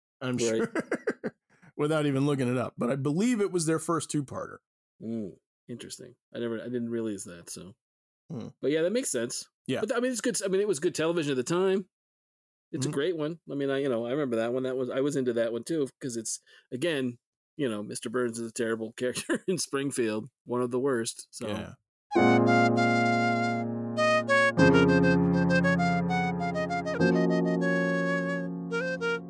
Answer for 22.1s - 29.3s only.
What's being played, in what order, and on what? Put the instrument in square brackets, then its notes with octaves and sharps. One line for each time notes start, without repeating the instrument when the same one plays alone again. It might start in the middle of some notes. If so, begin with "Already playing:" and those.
[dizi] G#5
[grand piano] A#2 G#3 C4 F4 [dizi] F#5
[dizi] F5
F5
D#5
C#5
[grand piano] F2 C#3 F3 [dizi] C5
[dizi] A#4
C5
C5
C5
C5
C#5
F5
F#5
F5
D#5
F5
D#5
A#4
[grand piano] F3 A#3 C#4 F#4 [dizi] C5
[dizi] D#5
D#5
D#5
C#5
A#4
C5
A#4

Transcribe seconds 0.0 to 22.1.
I'm Right. sure. Without even looking it up. But I believe it was their first two parter. Mm, interesting. I never, I didn't realize that. So, Hmm. but yeah, that makes sense. Yeah. but I mean, it's good. I mean, it was good television at the time. It's Mhm. a great one. I mean, I you know, I remember that one. That was I was into that one too because it's again you know, Mr. Burns is a terrible character in Springfield, one of the worst. So, yeah.